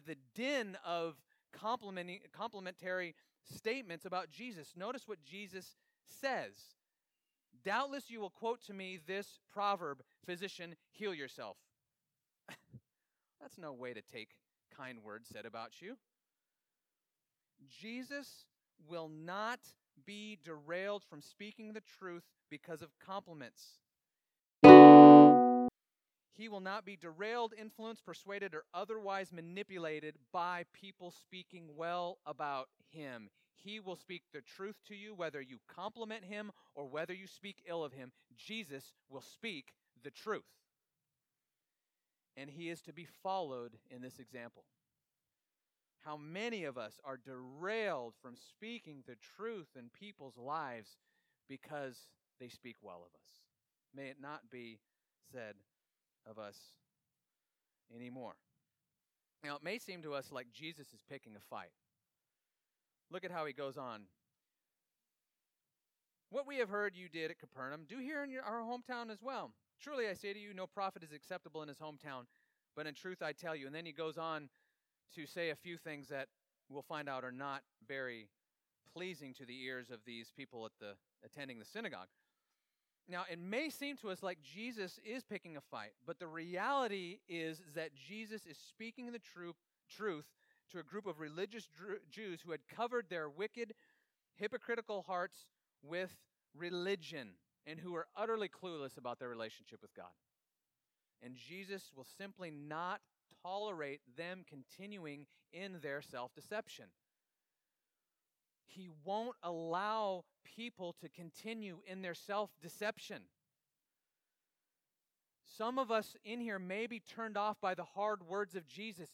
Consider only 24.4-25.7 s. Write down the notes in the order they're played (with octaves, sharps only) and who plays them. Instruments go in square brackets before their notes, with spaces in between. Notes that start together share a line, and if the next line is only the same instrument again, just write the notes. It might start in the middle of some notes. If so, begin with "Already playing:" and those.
[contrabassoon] D3 [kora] B3 F#4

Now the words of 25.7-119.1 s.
He will not be derailed, influenced, persuaded, or otherwise manipulated by people speaking well about him. He will speak the truth to you, whether you compliment him or whether you speak ill of him. Jesus will speak the truth. And he is to be followed in this example how many of us are derailed from speaking the truth in people's lives because they speak well of us. May it not be said of us anymore. Now, it may seem to us like Jesus is picking a fight. Look at how he goes on. What we have heard you did at Capernaum, do here in your, our hometown as well. Truly, I say to you, no prophet is acceptable in his hometown, but in truth I tell you. And then he goes on to say a few things that we'll find out are not very pleasing to the ears of these people at the attending the synagogue. Now, it may seem to us like Jesus is picking a fight, but the reality is that Jesus is speaking the truth, truth to a group of religious Jews who had covered their wicked, hypocritical hearts with religion and who are utterly clueless about their relationship with God. And Jesus will simply not tolerate them continuing in their self deception. He won't allow people to continue in their self deception. Some of us in here may be turned off by the hard words of Jesus.